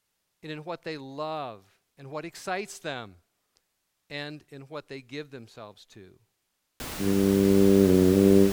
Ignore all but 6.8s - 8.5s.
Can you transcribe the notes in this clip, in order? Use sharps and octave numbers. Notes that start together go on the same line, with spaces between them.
G2
F#2
G2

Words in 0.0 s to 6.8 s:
and in what they love and what excites them. and in what they give themselves to.